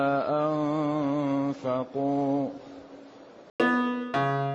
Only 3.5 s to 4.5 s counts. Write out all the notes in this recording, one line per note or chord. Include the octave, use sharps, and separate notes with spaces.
B3
C#3